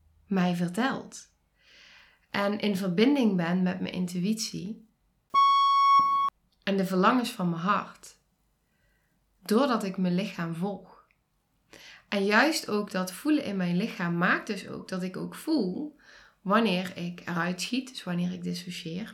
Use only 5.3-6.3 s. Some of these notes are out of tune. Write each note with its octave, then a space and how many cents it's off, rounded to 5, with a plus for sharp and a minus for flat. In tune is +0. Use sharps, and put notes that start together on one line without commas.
C#6 +0